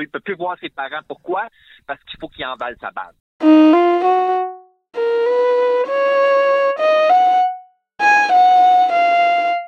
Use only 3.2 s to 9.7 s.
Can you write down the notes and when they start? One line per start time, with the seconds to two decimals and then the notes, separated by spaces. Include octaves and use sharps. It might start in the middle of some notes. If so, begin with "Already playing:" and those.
3.43 D#4
3.73 F4
4.05 F#4
4.96 A#4
5.26 B4
5.88 C#5
6.80 D#5
7.10 F#5
8.02 G#5
8.32 F#5
8.93 F5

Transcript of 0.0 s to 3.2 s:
Il peut plus voir ses parents. Pourquoi? Parce qu'il faut qu'il emballe sa base.